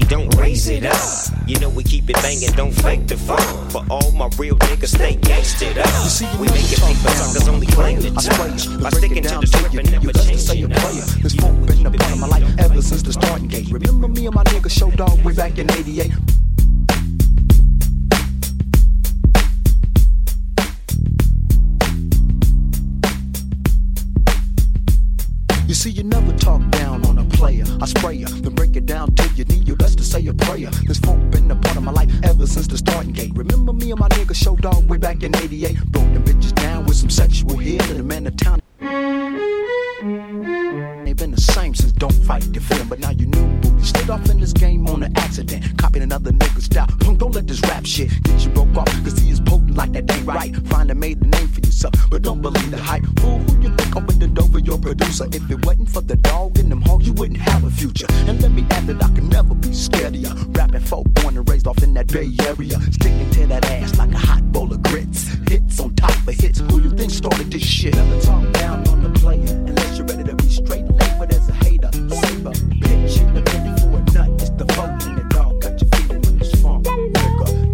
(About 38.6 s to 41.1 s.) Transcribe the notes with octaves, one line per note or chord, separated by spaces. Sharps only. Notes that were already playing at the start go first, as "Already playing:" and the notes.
C#4
G#4
B4
G#3
F4
D3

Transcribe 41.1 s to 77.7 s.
ain't been the same since Don't Fight the Feelin'. But now you knew, boo. You slid off in this game on an accident. Copying another nigga's style. Punk, don't let this rap shit get you broke off. Cause he is potent like that ain't right. Finally made a name for yourself. But don't believe the hype. Fool, who you think opened the door for your producer? If it wasn't for the dog and them hogs, you wouldn't have a future. And let me add that I can never be scared of ya. Rapping folk, born and raised off in that Bay Area. Sticking to that ass like a hot bowl of grits. Hits on top of hits. Who you think started this shit? Never talk down on the player unless you're ready to be straight labeled as a hater. Saber, bitch, in the minute for a nut. It's the folk and the dog got you feeling when it's funk. Nigga,